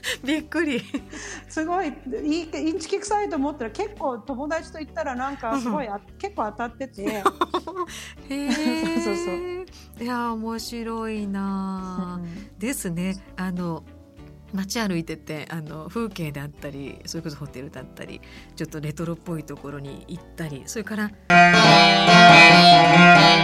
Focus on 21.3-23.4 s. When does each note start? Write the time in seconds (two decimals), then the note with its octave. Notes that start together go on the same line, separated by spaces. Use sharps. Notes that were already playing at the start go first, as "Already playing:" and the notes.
Already playing: F3
21.53 A3
21.64 E3 G3
22.07 F3 A3
22.29 E3 G3
22.50 F3
22.71 E3
22.84 E3
22.93 F3
23.15 E3 G3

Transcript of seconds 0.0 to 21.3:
びっくり。すごい、いい、インチキ臭いと思ったら結構友達と言ったらなんかすごいあ、結構当たってて、 へえ。そうそういや面白いなあ、ですね。あの街歩いててあの風景であったりそれこそホテルだったりちょっとレトロっぽいところに行ったりそれから